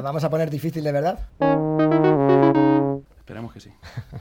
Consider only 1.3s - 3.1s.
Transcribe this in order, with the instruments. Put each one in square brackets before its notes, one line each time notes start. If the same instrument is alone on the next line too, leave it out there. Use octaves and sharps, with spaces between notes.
[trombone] D#3 [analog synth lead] C#4
[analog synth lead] D#4
E4
F#4
[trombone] C#3
[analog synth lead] F#4
E4
[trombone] C#3 [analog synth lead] D#4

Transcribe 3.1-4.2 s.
Esperemos que sí.